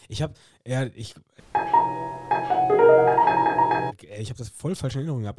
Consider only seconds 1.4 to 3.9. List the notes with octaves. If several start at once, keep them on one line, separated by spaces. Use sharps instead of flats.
G#5
A#5
G#5
F#5
G#4
A#4
D#5
F#5
G#5
A#5
G#5
A#5
G#5
A#5
G#5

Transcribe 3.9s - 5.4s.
ich hab das voll falsch in Erinnerung gehabt.